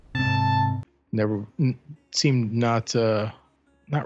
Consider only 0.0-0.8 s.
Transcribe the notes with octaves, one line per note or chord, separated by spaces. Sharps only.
G#2 C3 A5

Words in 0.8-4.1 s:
Never n- seemed not uh, not